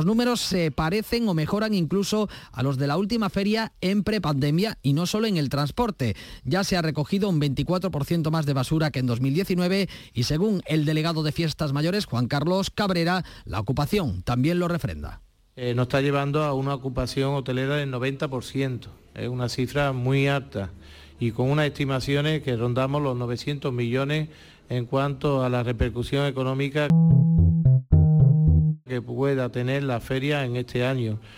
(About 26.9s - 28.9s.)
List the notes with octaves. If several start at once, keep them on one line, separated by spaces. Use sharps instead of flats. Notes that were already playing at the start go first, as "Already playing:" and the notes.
Already playing: E3
C3
F2
C3
F2 D#3
C3
E2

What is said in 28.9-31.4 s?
que pueda tener la feria en este año,